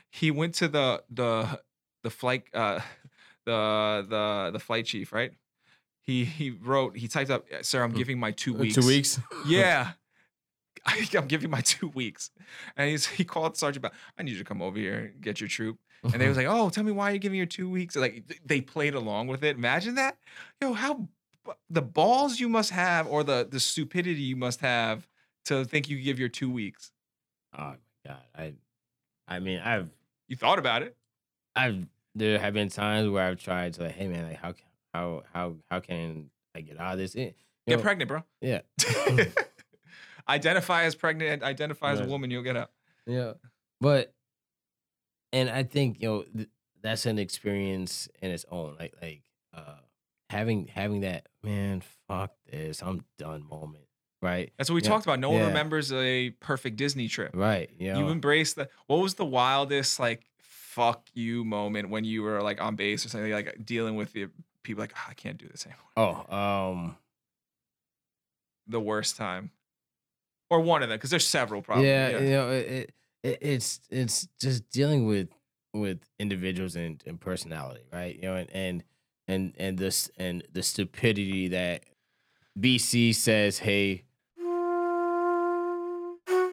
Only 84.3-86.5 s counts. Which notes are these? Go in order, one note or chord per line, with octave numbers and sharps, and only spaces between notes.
F4
F#4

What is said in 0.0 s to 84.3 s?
He went to the the the flight uh the the the flight chief, right? He he wrote he typed up, sir, I'm giving my two weeks. Two weeks. Yeah. I, I'm giving my two weeks. And he's he called Sergeant Bell. I need you to come over here and get your troop. And they was uh-huh. like, oh, tell me why you're giving your two weeks. Like they played along with it. Imagine that. Yo, how the balls you must have or the the stupidity you must have to think you give your two weeks. Oh my god. I I mean I've You thought about it. I've there have been times where I've tried to like, hey man, like how can how how how can I get out of this? It, you Get pregnant, bro. Yeah. identify as pregnant, identify as a Right. woman, you'll get out. Yeah. But and I think, you know, th- that's an experience in its own. Like like uh having having that, man, fuck this, I'm done moment. Right? That's what we Yeah. talked about. No one Yeah. remembers a perfect Disney trip. Right. You know, you embrace the what was the wildest like fuck you moment when you were like on base or something like dealing with the people like "Ah, I can't do this anymore. oh, um The worst time, or one of them because there's several probably. yeah, you know, it, it it's it's just dealing with with individuals and, and personality, right? You know, and and and and this and the stupidity that BC says, hey,